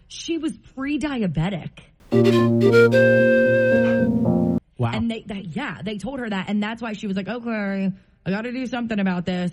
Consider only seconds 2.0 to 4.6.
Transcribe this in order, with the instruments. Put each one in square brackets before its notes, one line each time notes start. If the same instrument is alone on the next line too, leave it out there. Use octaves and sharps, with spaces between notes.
[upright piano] A#2 [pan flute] G4
[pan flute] G4
F4
[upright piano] A#2
[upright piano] A#3 [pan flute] G4
[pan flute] A#4
[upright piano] G4 [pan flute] C5
[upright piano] A#2
A#2
A#3
F1
F2